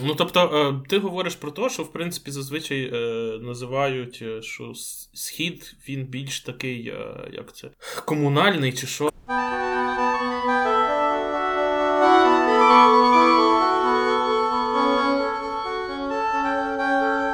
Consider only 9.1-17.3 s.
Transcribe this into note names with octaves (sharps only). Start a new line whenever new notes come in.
B3 G5
A5
F#4 G5
A5
B3 G5
F#5
G5
B3 A5
C#6
B3
B5
B3
G5
A4 E5
D4
F#4
F#4
D4
F#4
E4 F#5
B3 A5
A4 B5
D6
B3 C#6
B3
C#6
E4 D6
C#6
A4
F#4
B3
A4
A4
B3
C#4 C#6
C#4
A4
A4
F#4
C#4
A4 A5
C#4
G5
C#4
C#4 G5
A4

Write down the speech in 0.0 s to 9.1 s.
Ну тобто, е, ти говориш про те, що в принципі зазвичай е, називають, е, що схід він більш такий, як це, комунальний чи що.